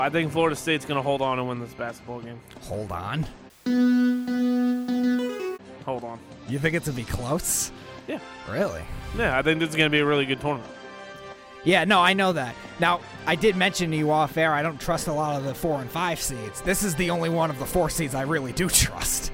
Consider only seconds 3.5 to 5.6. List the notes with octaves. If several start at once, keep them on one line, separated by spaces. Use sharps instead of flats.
B3
B3
B3
B3
B4
G#4
F#4